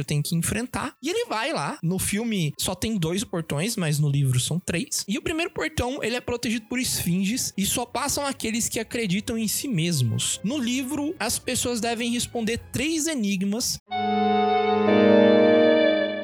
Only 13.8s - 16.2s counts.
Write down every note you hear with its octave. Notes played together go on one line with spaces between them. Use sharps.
G#2 G#3 A4 F#5
A#2 D#4 D5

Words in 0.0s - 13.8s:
tem que enfrentar, e ele vai lá. No filme só tem dois portões, mas no livro são três. E o primeiro portão, ele é protegido por esfinges e só passam aqueles que acreditam em si mesmos. No livro, as pessoas devem responder três enigmas